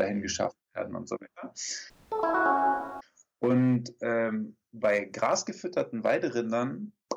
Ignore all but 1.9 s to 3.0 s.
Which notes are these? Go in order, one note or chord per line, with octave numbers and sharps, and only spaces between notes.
A4
E4
F#4
C#4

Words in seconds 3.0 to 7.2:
Und ähm, bei grasgefütterten Weiderindern